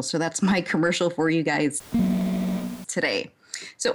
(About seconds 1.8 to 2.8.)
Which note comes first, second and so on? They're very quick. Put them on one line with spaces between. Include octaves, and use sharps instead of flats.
A#3 F#3 B3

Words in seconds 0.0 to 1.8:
So that's my commercial for you guys